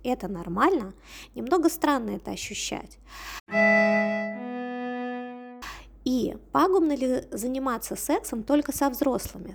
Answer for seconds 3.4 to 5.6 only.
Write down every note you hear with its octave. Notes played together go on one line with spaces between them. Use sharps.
G#3 E5
B3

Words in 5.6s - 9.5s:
И пагубно ли заниматься сексом только со взрослыми?